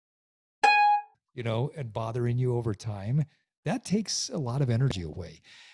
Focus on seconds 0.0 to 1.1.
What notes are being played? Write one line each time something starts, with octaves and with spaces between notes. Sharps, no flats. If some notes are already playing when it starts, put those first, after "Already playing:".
G#5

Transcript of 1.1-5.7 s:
you know, and bothering you over time, that takes a lot of energy away.